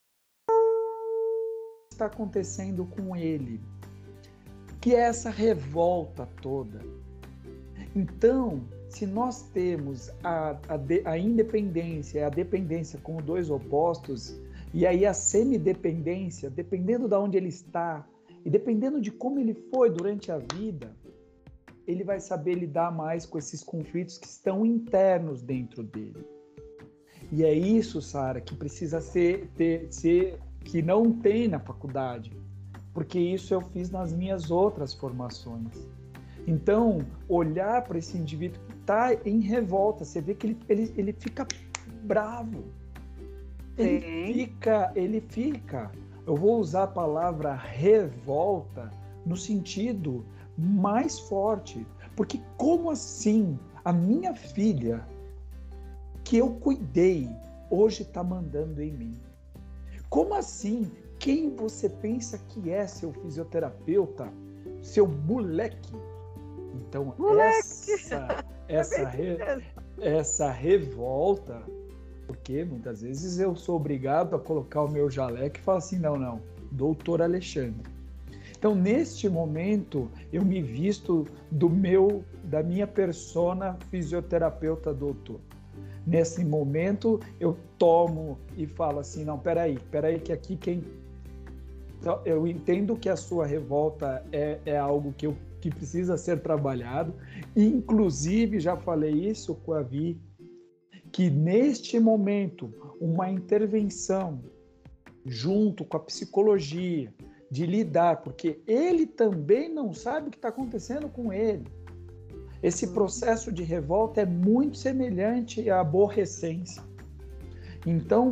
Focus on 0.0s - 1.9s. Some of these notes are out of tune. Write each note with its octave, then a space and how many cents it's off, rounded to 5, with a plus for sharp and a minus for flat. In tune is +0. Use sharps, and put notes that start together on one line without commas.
A4 +35